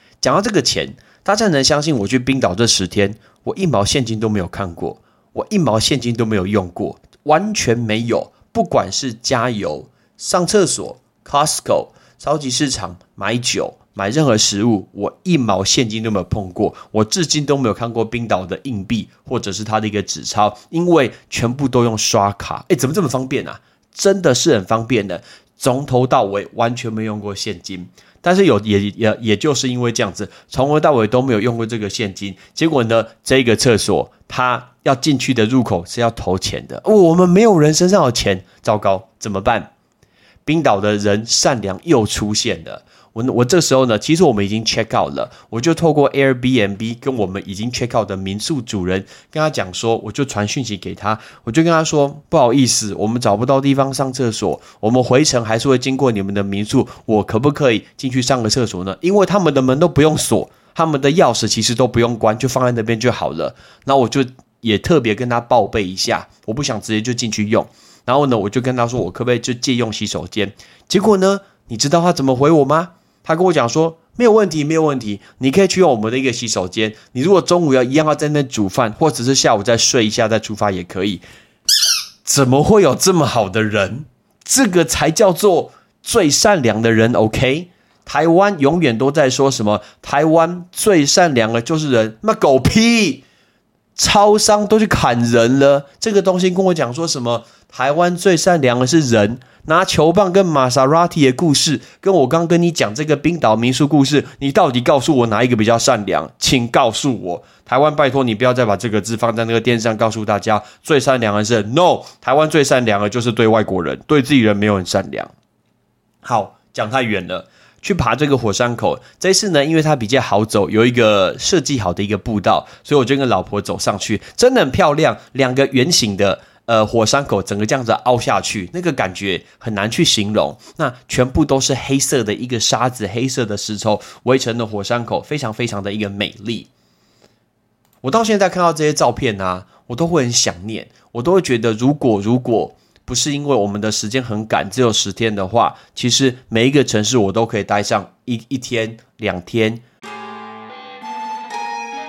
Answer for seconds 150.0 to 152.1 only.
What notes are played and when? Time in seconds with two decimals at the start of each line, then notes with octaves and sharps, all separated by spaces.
150.03 A2 G4 G#4 C6
150.70 B4 G5
151.02 A#3 B3 A5
151.50 A#4 G#5 A#5
151.93 C#4 D#5